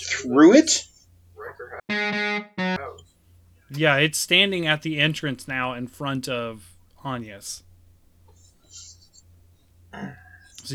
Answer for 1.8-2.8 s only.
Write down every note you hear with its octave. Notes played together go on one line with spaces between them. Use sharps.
G#3
G#3
F#3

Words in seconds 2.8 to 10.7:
have? Yeah, it's standing at the entrance now in front of Anyas. So